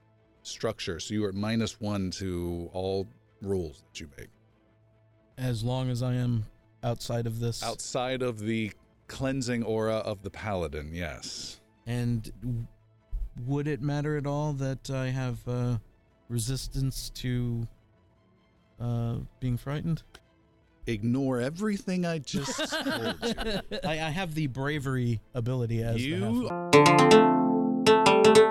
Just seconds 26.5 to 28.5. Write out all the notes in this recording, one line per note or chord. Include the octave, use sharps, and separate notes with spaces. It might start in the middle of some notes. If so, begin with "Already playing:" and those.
Already playing: F3
D3
F3
C4
A3
A3
G3
A3
A3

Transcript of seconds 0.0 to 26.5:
structure. So you are minus one to all rules that you make. As long as I am outside of this. Outside of the cleansing aura of the paladin, yes. And would it matter at all that I have uh, resistance to uh, being frightened? Ignore everything I just told you. I, I have the bravery ability as the You halfling.